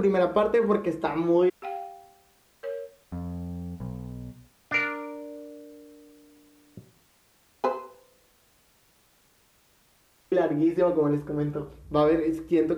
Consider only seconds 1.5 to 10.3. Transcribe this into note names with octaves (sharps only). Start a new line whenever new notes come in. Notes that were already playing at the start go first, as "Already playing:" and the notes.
G4 F5 G5
A#4 C#5
F2
B1
D4 A#4
B4 C5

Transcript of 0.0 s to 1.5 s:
primera parte porque está muy